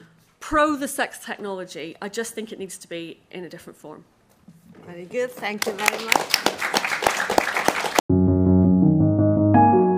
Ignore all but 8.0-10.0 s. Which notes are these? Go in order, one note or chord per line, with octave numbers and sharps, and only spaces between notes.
F#2
F#2
F#2
F#2
D#3
G#2
G#2
G#2
A#3 G#5
F#3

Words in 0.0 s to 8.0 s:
pro the sex technology. I just think it needs to be in a different form. Very good. Thank you very much.